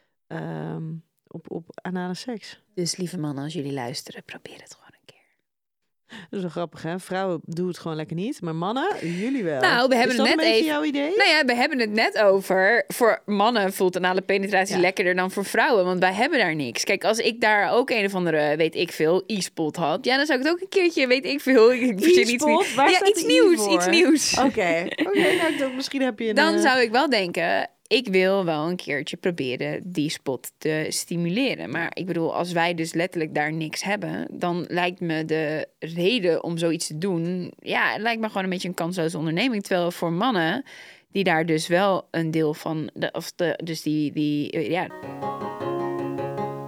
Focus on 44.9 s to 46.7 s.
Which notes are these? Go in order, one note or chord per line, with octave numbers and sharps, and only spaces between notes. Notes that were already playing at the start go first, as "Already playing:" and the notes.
Already playing: F#3 D#4
C#3 B3
G#3 C#4
G#3 D#4
C#3 F4
G#3 A#4
C#3
C#3
G#3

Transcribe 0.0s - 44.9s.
ehm, op, op anale seks. Dus lieve mannen, als jullie luisteren, probeer het gewoon. Dat is wel grappig, hè? Vrouwen doen het gewoon lekker niet, maar mannen, jullie wel. Nou, we hebben is dat het een net beetje even- jouw idee? Nou ja, we hebben het net over. Voor mannen voelt anale penetratie Ja. lekkerder dan voor vrouwen. Want wij hebben daar niks. Kijk, als ik daar ook een of andere, weet ik veel, e-spot had. Ja, dan zou ik het ook een keertje, weet ik veel. Ik verzin iets, nieuws. Ja, iets nieuws. Iets nieuws. Oké, oké. nou, ik dacht, misschien heb je een... Dan eh, zou ik wel denken, ik wil wel een keertje proberen die spot te stimuleren. Maar ik bedoel, als wij dus letterlijk daar niks hebben, dan lijkt me de reden om zoiets te doen, ja, het lijkt me gewoon een beetje een kansloze onderneming. Terwijl voor mannen, die daar dus wel een deel van, de, of de, dus die, die, eh, ja,